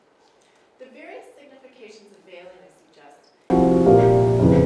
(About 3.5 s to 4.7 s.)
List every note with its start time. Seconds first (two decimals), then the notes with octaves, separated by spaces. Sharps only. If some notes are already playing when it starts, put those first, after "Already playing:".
Already playing: C2 C3 F3 F#4
3.86 A#2 G3 A#3
4.40 F2 C#3 E3